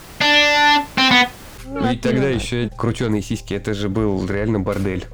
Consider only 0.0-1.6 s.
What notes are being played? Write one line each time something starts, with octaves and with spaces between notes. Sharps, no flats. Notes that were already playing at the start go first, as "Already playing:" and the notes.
D4
C4
B3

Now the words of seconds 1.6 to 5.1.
Ну, Ведь тогда поняла. еще крученые сиськи, это же был реально бордель.